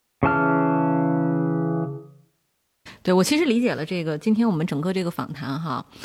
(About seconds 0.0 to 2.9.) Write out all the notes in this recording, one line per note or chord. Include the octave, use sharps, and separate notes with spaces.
C#3 E3 A5 F6